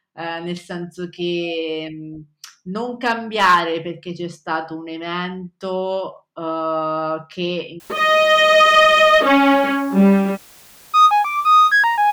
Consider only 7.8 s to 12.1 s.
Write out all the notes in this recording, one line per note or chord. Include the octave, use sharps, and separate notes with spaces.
D#5
C#4
G3
D#6
G#5
D6
D#6
G#6
A#5
G#5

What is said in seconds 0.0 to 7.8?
eh, nel senso che mh, non cambiare perché c'è stato un evento uh, che in